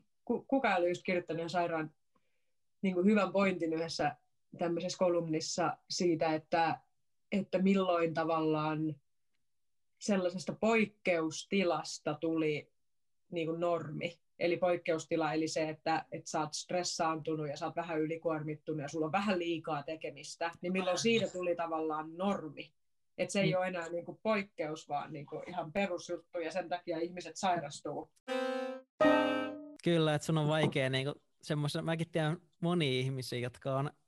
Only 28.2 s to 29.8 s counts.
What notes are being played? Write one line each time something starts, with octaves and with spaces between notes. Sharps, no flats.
B3 C4
G#2 C4 D4 D#5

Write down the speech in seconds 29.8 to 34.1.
Kyllä, että sun on vaikea, niin semmoisen, mäkin tiedän monia ihmisiä, jotka on